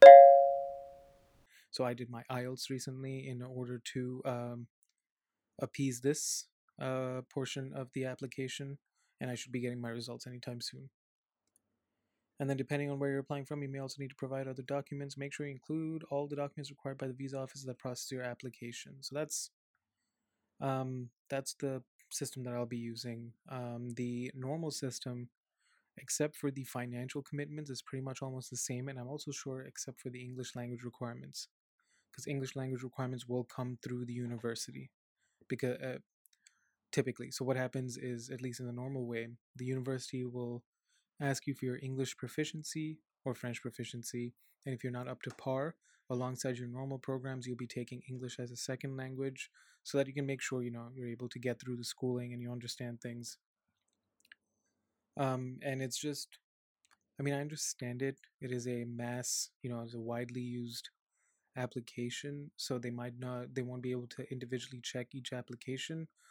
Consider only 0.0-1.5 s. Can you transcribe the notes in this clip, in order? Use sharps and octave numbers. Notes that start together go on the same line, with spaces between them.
C#5 F5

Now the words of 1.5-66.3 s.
So I did my IELTS recently in order to um, appease this uh, portion of the application, and I should be getting my results anytime soon. And then, depending on where you're applying from, you may also need to provide other documents. Make sure you include all the documents required by the visa office that process your application. So that's um, that's the system that I'll be using. Um, the normal system, except for the financial commitments, is pretty much almost the same. And I'm also sure, except for the English language requirements, because English language requirements will come through the university. Because uh, typically, so what happens is, at least in the normal way, the university will ask you for your English proficiency or French proficiency. And if you're not up to par, alongside your normal programs, you'll be taking English as a second language so that you can make sure, you know, you're able to get through the schooling and you understand things. Um, and it's just, I mean, I understand it. It is a mass, you know, it's a widely used application. So they might not, they won't be able to individually check each application